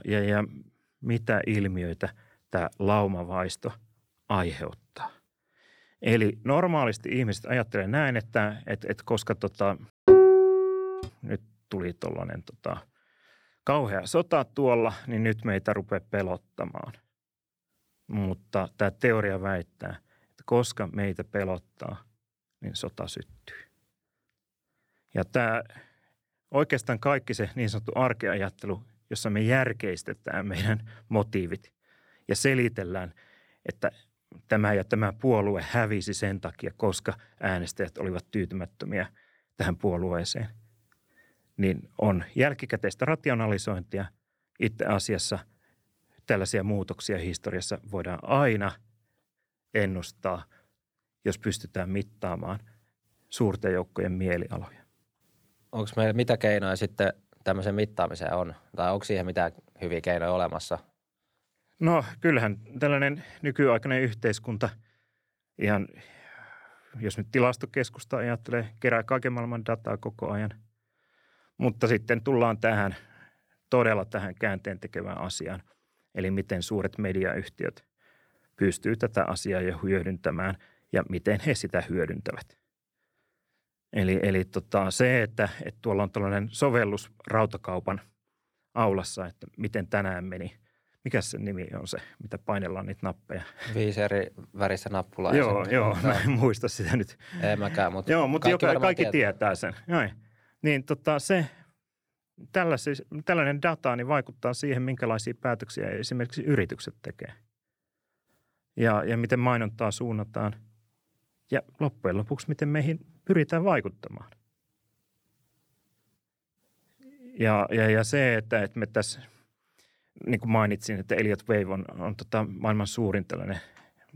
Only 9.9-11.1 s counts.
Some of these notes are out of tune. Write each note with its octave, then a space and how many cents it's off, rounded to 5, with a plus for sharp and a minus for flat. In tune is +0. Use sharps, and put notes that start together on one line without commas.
F#4 +40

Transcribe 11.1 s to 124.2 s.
nyt tuli tuollainen tota, kauhea sota tuolla, niin nyt meitä rupeaa pelottamaan. Mutta tämä teoria väittää, että koska meitä pelottaa, niin sota syttyy. Ja tämä oikeastaan kaikki se niin sanottu arkeajattelu, jossa me järkeistetään meidän motiivit ja selitellään, että tämä ja tämä puolue hävisi sen takia, koska äänestäjät olivat tyytymättömiä tähän puolueeseen, niin on jälkikäteistä rationalisointia. Itse asiassa tällaisia muutoksia historiassa voidaan aina ennustaa, jos pystytään mittaamaan suurten joukkojen mielialoja. Onko meillä mitä keinoja sitten tämmöisen mittaamiseen on? Tai onko siihen mitään hyviä keinoja olemassa? No kyllähän tällainen nykyaikainen yhteiskunta ihan, jos nyt tilastokeskusta ajattelee, kerää kaiken maailman dataa koko ajan. Mutta sitten tullaan tähän todella tähän käänteen tekevään asiaan, eli miten suuret mediayhtiöt pystyy tätä asiaa jo hyödyntämään ja miten he sitä hyödyntävät. Eli, eli tota, se, että, että tuolla on tällainen sovellus rautakaupan aulassa, että miten tänään meni. Mikä se nimi on se, mitä painellaan niitä nappeja? Viisi eri väristä nappulaa. joo, joo, mä en muista sitä nyt. Ei mäkään, mutta Joo, mutta kaikki, joka, kaikki tietää. tietää sen. Joo. Niin tota, se, tällainen data niin vaikuttaa siihen, minkälaisia päätöksiä esimerkiksi yritykset tekee. Ja, ja miten mainontaa suunnataan. Ja loppujen lopuksi, miten meihin pyritään vaikuttamaan. Ja, ja, ja se, että, että me tässä, niin kuin mainitsin, että Elliot Wave on, on tota maailman suurin tällainen